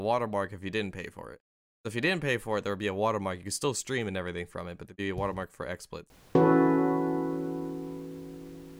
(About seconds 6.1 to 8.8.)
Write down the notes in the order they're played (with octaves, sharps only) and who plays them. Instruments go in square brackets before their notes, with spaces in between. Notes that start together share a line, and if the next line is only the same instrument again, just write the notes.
[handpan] E3 C#4 F#4 A4 B4